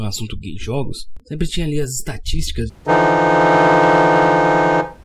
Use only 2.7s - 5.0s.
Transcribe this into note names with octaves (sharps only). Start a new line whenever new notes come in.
D3 E3 F3 D#4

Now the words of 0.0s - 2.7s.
assunto jogos, sempre tinha ali as estatísticas